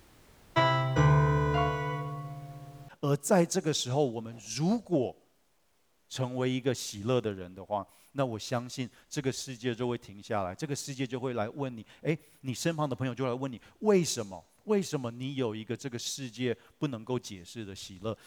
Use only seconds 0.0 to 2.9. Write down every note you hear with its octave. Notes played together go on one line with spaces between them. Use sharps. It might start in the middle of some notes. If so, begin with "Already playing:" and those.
C3 E4
D2 B4
F5 C#6